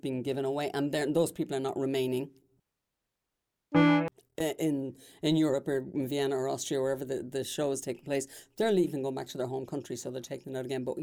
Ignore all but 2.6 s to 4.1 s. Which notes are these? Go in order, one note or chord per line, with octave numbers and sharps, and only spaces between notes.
E3 D4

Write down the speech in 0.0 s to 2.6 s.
being given away, and those people are not remaining.